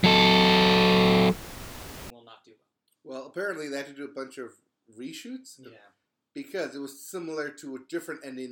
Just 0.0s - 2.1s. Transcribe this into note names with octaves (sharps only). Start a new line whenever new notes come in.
F#3 A4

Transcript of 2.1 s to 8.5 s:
will not do Well, Well, apparently they had to do a bunch of reshoots. Yeah. because it was similar to a different ending